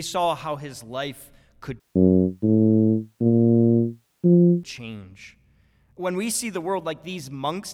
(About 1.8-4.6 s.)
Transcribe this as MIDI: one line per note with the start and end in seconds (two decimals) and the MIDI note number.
1.95 2.25 42
2.43 2.96 45
3.21 3.85 46
4.24 4.54 53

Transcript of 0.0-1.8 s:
saw how his life could